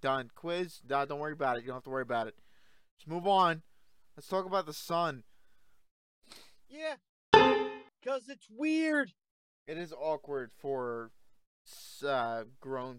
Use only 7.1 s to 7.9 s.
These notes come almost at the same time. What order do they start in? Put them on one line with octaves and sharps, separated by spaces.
A4 G#4 C4